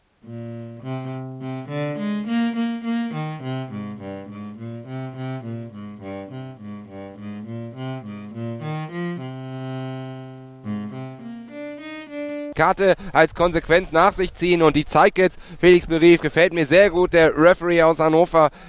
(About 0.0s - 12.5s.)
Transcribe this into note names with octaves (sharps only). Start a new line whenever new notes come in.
A#2
C3
C3
D3
G#3
A#3
A#3
A#3
D#3
C3
G#2
G2
G#2
A#2
C3
C3
A#2
G#2
G2
C3
G#2
G2
G#2
A#2
C3
G#2
A#2
D#3
F3
C3
G#2
C3
A#3
D4
D#4
D4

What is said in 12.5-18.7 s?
Karte als Konsequenz nach sich ziehen. Und die zeigt jetzt Felix Berief. Gefällt mir sehr gut. Der Referee aus Hannover